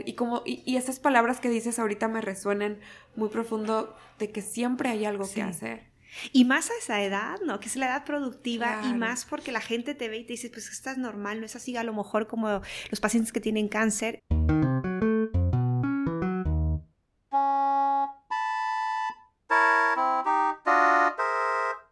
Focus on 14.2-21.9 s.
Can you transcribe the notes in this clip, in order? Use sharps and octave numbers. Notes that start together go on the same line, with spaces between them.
D#2
D#3
C3
F#3
A3
F2
B2
C#4
E3
F#3
D#2
C#4
A5 B5
E4 A#4 C#5 A5
C4 E4
D#4 G4
D4 F4 F#4 D#5
G#4 A#4 C5 E5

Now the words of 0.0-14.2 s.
Y como, y, esas palabras que dices ahorita me resuenan muy profundo de que siempre hay algo que hacer. Y más a esa edad, ¿no? Que es la edad productiva y más porque la gente te ve y te dice, pues estás normal, no es así a lo mejor como los pacientes que tienen cáncer